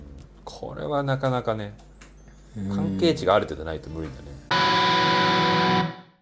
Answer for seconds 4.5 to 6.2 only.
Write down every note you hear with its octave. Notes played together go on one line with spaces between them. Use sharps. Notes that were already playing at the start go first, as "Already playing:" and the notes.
E3 F#3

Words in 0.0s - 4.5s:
これはなかなかねうん。関係値がある程度ないと無理だね。